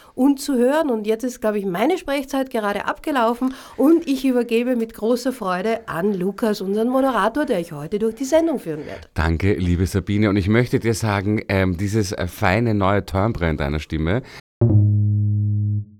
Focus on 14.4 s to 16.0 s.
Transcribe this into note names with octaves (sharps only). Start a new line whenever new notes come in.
A#2
G#2